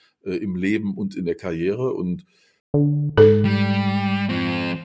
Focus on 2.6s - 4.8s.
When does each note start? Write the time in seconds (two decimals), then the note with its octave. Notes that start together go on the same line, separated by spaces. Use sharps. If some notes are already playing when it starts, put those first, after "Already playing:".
2.74 D3
3.17 G#2 A4
3.45 G3
4.29 F3 C4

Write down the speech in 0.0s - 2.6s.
äh, im Leben und in der Karriere und